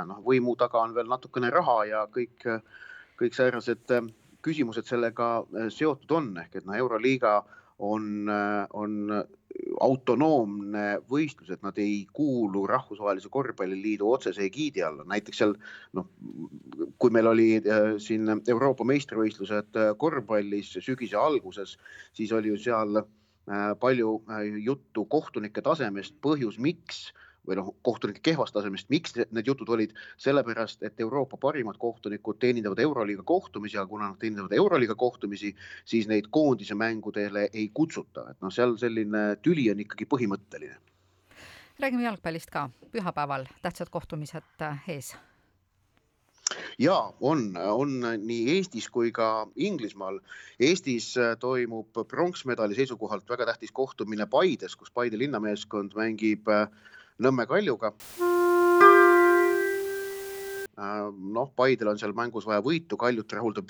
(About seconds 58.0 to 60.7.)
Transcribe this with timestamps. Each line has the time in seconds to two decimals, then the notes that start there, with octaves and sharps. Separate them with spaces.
58.19 F4
58.80 G4